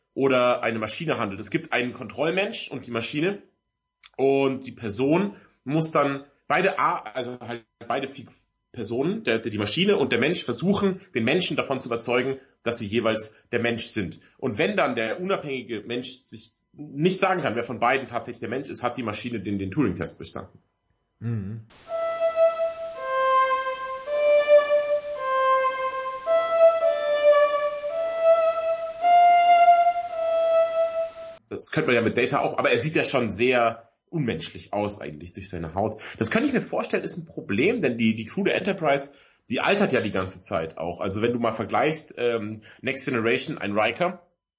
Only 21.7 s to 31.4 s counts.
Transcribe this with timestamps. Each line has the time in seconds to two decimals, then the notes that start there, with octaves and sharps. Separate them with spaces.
21.90 E5
23.00 C5
24.09 D5
25.19 C5
26.29 E5
26.84 D5
27.93 E5
29.03 F5
30.13 E5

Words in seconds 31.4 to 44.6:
Das könnte man ja mit Data auch, aber er sieht ja schon sehr unmenschlich aus eigentlich durch seine Haut. Das kann ich mir vorstellen, ist ein Problem, denn die, die Crew der Enterprise die altert ja die ganze Zeit auch. Also wenn du mal vergleichst, ähm, Next Generation, ein Riker,